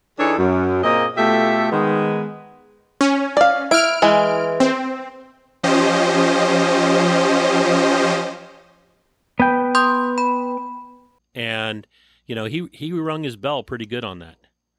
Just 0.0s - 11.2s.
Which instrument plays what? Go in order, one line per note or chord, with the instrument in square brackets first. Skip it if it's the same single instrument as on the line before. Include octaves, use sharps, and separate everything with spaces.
[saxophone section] E3 D4 D#4 G#4 A4 C#5
F#2
A#2 A#3 C4 G#4 D#5
B2 A3 F4 G4 A4 E5
D#3 G#3 B3
[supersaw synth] C#4
[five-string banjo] D5 F5
[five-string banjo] E4 [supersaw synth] F6 D7
[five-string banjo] E3 G#3
[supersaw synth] C4
F3 C#4 G4 C5 D#5
[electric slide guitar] B3 B4 G5
[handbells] C6 D#6 G6
B5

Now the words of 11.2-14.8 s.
And, you know, he, he rung his bell pretty good on that.